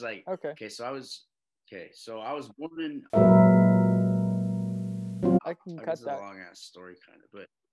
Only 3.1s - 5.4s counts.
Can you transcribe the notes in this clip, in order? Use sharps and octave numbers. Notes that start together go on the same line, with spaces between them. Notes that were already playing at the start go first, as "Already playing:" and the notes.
A#2 F#3 G#3 A#4 B4 E5
F#3 C4 F4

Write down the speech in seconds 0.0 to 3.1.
like okay, okay, so I was okay, so I was born in.